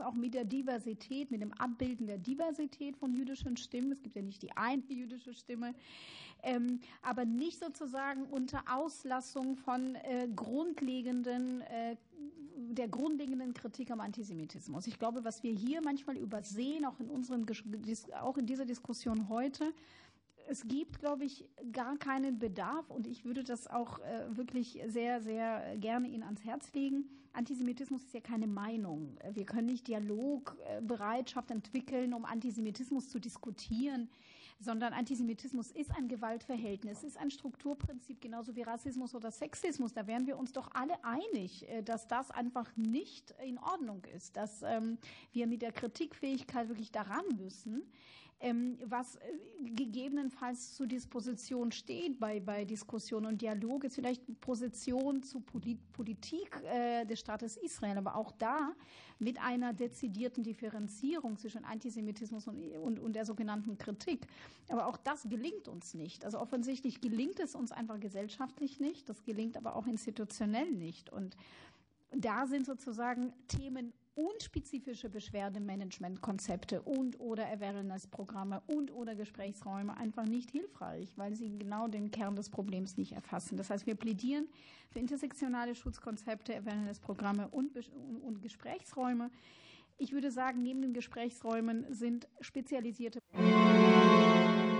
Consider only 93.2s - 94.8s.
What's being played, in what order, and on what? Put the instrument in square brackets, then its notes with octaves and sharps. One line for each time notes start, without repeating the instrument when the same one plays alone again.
[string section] F3 F#3 G#3 A3 F#4 C5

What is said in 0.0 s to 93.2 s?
auch mit der Diversität, mit dem Abbilden der Diversität von jüdischen Stimmen. Es gibt ja nicht die eine jüdische Stimme, ähm, aber nicht sozusagen unter Auslassung von äh, grundlegenden äh, der grundlegenden Kritik am Antisemitismus. Ich glaube, was wir hier manchmal übersehen, auch in, unseren, auch in dieser Diskussion heute, es gibt, glaube ich, gar keinen Bedarf und ich würde das auch äh, wirklich sehr, sehr gerne Ihnen ans Herz legen. Antisemitismus ist ja keine Meinung. Wir können nicht Dialogbereitschaft entwickeln, um Antisemitismus zu diskutieren sondern Antisemitismus ist ein Gewaltverhältnis, ist ein Strukturprinzip, genauso wie Rassismus oder Sexismus. Da wären wir uns doch alle einig, äh, dass das einfach nicht in Ordnung ist, dass ähm, wir mit der Kritikfähigkeit wirklich daran müssen. Ähm, was äh, gegebenenfalls zur Disposition steht bei, bei Diskussion und Dialog, ist vielleicht Position zu Politik äh, des Staates Israel, aber auch da mit einer dezidierten Differenzierung zwischen Antisemitismus und, und, und der sogenannten Kritik. Aber auch das gelingt uns nicht. Also offensichtlich gelingt es uns einfach gesellschaftlich nicht, das gelingt aber auch institutionell nicht. Und da sind sozusagen Themen unspezifische Beschwerdemanagementkonzepte und oder Awareness-Programme und oder Gesprächsräume einfach nicht hilfreich, weil sie genau den Kern des Problems nicht erfassen. Das heißt, wir plädieren für intersektionale Schutzkonzepte, Awareness-Programme und, und Gesprächsräume. Ich würde sagen, neben den Gesprächsräumen sind spezialisierte